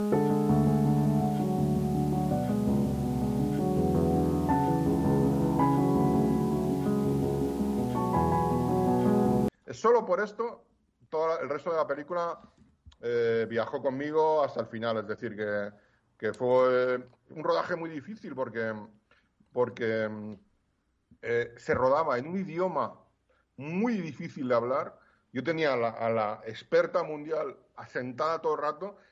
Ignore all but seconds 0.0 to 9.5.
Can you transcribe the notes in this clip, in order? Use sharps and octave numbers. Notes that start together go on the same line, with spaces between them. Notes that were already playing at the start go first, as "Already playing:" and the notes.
Already playing: G#3
D3 A4
G#3
D2
D2 G#4
D3
G#3
D3
F#3
D2
D2
D3
F#3
B2 D5 F#5
G#3
C#2
C#2
B2
G#3
D3
F#3
E2
E2
D3
F#3
C#3 F#5 A5
E3
C#2
C#2
C#3
E3
C#3 G#5 B5
F#3
D2
D2
C#3
F#3
C#3
G#3
C#2
C#2
C#3
G#3
B2
F#3 A5 C#6
E2 G#5 B5
E2 G#5 B5
B2
F#3
B2
G#3
C#2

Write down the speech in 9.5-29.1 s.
es solo por esto todo el resto de la película eh, viajó conmigo hasta el final. Es decir, que, que fue un rodaje muy difícil porque porque eh, se rodaba en un idioma muy difícil de hablar. Yo tenía a la, a la, experta mundial asentada todo el rato